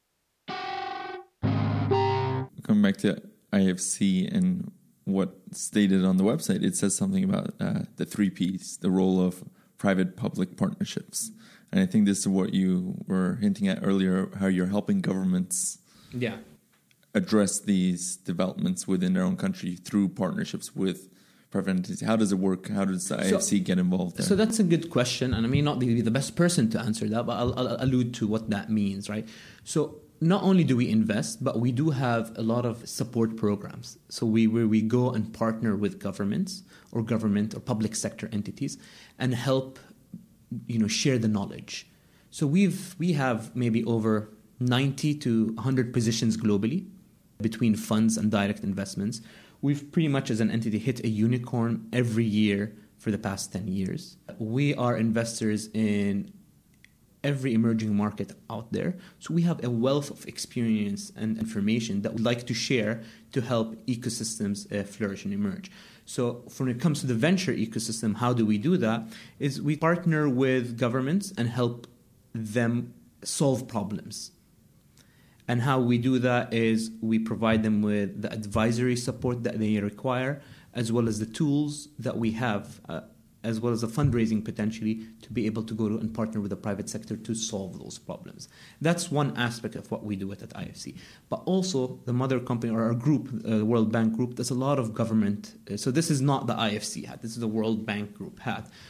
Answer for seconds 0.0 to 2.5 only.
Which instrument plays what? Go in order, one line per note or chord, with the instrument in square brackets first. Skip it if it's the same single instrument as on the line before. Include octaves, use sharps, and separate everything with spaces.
[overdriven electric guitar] F#4 G4
[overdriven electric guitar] D#2 C#3 [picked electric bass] G#2 A3 C4
[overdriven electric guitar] C2 A#5 [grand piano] G4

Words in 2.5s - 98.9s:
coming back to IFC and what stated on the website, it says something about uh, the three Ps, the role of private public partnerships. And I think this is what you were hinting at earlier, how you're helping governments yeah. address these developments within their own country through partnerships with private entities. How does it work? How does the IFC so, get involved there? So that's a good question. And I may not be the best person to answer that, but I'll, I'll allude to what that means, right? So not only do we invest, but we do have a lot of support programs. So we where we go and partner with governments or government or public sector entities and help you know share the knowledge. So we've we have maybe over 90 to 100 positions globally between funds and direct investments. We've pretty much as an entity hit a unicorn every year for the past 10 years. We are investors in every emerging market out there. So we have a wealth of experience and information that we'd like to share to help ecosystems uh, flourish and emerge. So when it comes to the venture ecosystem, how do we do that? Is we partner with governments and help them solve problems. And how we do that is we provide them with the advisory support that they require, as well as the tools that we have. Uh, as well as a fundraising potentially to be able to go to and partner with the private sector to solve those problems. That's one aspect of what we do at, at IFC. But also, the mother company or our group, uh, the World Bank Group, there's a lot of government. Uh, so, this is not the IFC hat, this is the World Bank Group hat.